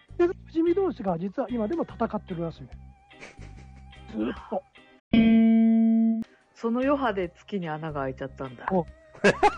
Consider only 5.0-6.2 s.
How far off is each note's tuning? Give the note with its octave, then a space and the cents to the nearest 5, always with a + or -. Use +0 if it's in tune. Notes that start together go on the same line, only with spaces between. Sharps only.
A3 +40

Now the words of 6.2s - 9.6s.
その余波で月に穴が開いちゃったんだお。